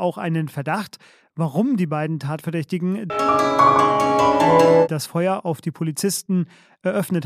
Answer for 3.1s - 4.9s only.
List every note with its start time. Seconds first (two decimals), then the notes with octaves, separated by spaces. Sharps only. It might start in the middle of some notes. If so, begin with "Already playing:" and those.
Already playing: G#3 G#4 E6
3.19 C#4
3.28 D6
3.39 E4
3.59 G#4 C#6
3.67 D6
3.76 G#3 C#6
4.00 C#4
4.19 D4 B5
4.40 E3 A5
4.50 B5
4.59 E3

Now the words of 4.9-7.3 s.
das Feuer auf die Polizisten eröffnet